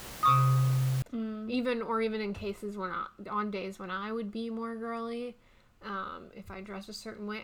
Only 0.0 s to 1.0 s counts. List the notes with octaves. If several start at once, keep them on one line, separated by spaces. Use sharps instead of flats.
C3 C#6 D#6